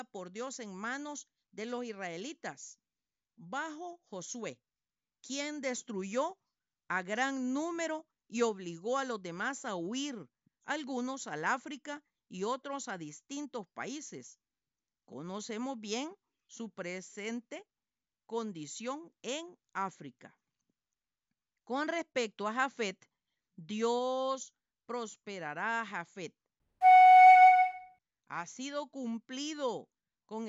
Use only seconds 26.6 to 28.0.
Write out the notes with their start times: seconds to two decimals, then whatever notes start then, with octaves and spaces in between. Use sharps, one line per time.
26.82 F#5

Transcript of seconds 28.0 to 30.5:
Ha sido cumplido con